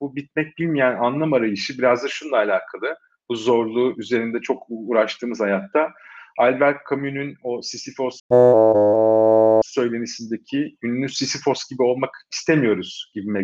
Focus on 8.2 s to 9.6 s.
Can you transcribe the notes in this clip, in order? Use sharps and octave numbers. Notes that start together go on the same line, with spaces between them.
B2
A2
G#2
A2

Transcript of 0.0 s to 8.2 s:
bu bitmek bilmeyen anlam arayışı biraz da şununla alakalı. Bu zorluğu üzerinde çok uğraştığımız hayatta. Albert Camus'un o Sisyphos